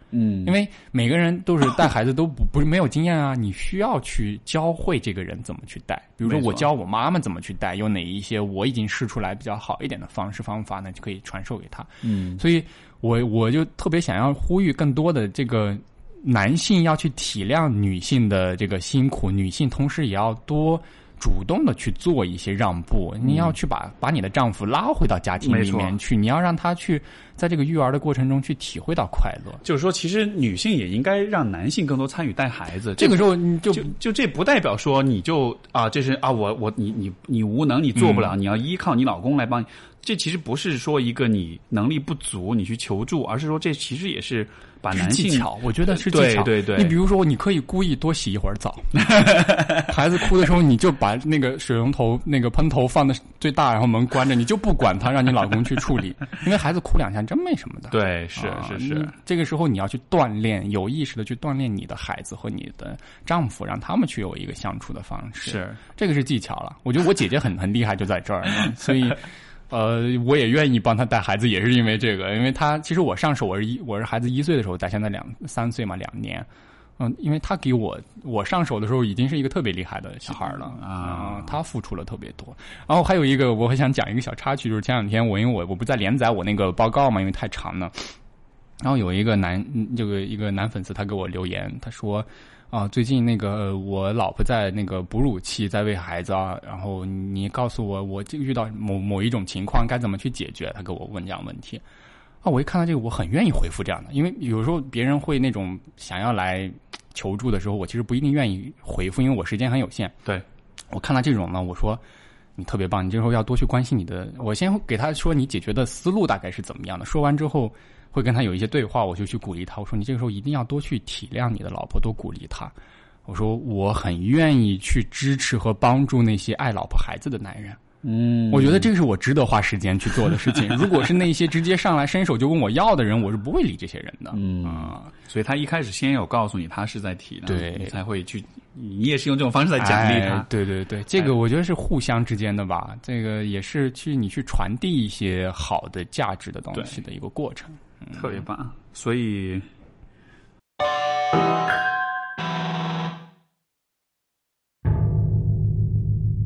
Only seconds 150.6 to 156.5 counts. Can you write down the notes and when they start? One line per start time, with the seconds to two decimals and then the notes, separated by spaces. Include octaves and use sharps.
150.80 D5 F#5 C6
151.33 E3 G3 D#4
151.68 G6 G#6
152.39 E3 F#3
154.85 D1 G#1 B2